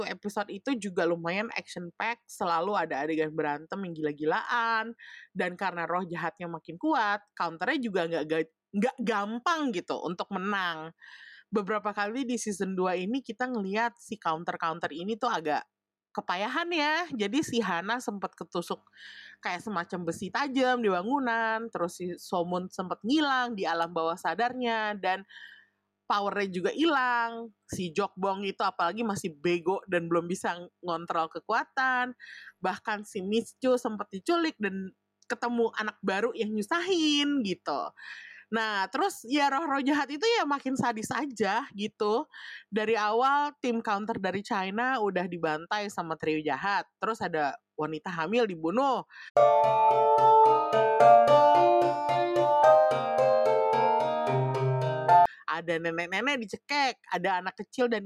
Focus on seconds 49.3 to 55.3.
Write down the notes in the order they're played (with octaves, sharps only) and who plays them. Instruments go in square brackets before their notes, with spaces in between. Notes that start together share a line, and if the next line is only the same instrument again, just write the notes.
[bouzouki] A3 [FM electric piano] D5 F5
[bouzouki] A3
A4
A4
D#4
A3
[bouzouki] A#3 [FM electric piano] D5 F5
[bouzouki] D4
F4
D4
F4
D4
[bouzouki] C5 [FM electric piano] D#5 G5
[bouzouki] A#3
C5
A4
A#3
D#4
C3
C3
D#3
[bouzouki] D#3 [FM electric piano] F5 A5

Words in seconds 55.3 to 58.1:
ada nenek-nenek dicekek, ada anak kecil dan